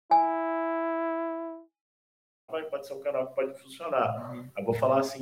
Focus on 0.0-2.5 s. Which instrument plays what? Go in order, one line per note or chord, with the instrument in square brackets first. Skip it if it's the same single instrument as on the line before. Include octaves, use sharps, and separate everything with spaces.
[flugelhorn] E4 [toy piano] G#5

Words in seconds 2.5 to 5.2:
mas pode ser um canal que pode funcionar. Uhum. Eu vou falar assim: